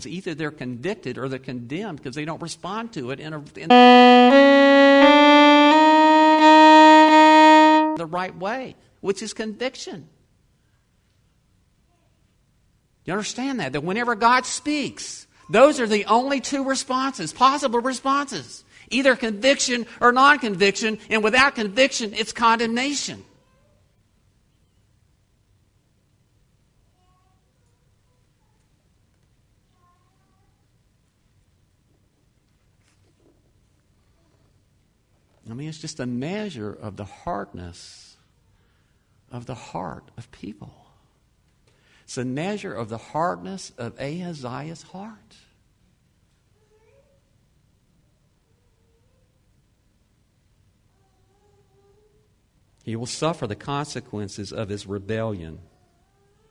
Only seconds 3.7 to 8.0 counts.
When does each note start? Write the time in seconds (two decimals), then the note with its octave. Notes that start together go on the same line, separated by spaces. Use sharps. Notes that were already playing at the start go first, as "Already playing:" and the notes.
Already playing: B3
4.32 C#4
5.02 D4
5.71 D#4
6.40 D#4
7.10 D#4